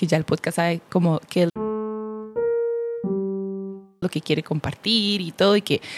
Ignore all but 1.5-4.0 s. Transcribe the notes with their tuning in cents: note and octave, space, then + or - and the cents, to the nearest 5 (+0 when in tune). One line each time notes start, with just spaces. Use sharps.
A3 -30
A#4 +5
G3 -20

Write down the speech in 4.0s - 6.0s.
lo que quiere compartir y todo, y que